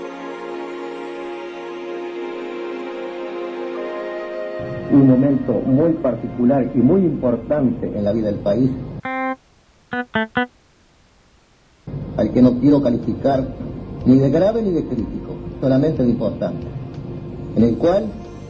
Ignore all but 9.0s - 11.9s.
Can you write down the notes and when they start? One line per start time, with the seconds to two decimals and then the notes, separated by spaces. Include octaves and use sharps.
9.05 C4
9.93 B3
10.15 A3
10.37 B3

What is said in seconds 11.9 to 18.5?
al que no quiero calificar ni de grave ni de crítico, solamente de importante, en el cual